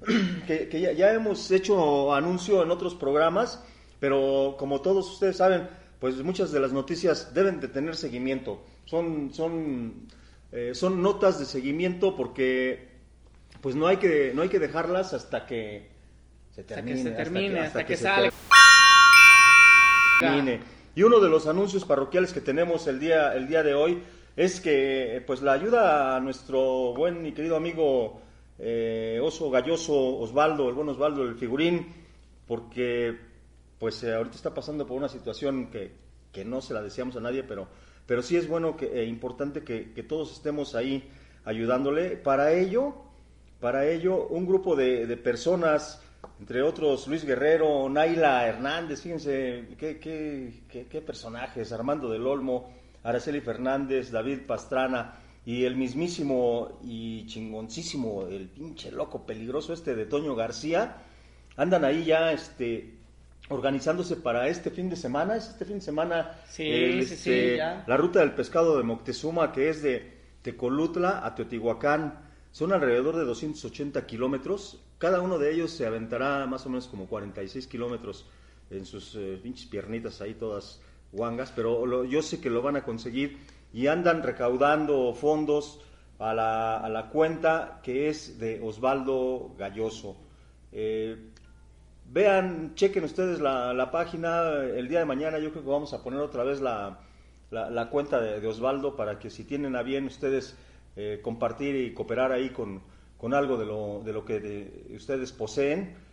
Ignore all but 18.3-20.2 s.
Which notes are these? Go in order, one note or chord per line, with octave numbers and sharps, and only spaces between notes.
C#6 F6 G6 A#6 F7
D7 E7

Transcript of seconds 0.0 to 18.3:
que, ya hemos hecho anuncio en otros programas. pero como todos ustedes saben, pues muchas de las noticias deben de tener seguimiento. Son, son, eh, son notas de seguimiento porque pues no hay que, no hay que dejarlas hasta que se termine, hasta que, se termine, hasta que, salga.